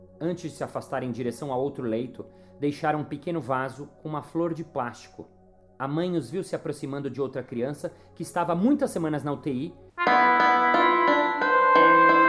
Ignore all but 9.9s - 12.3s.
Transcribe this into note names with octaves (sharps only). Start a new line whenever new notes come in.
F4
B3 E4
B3
F4
D4
B4 C5
E3
E4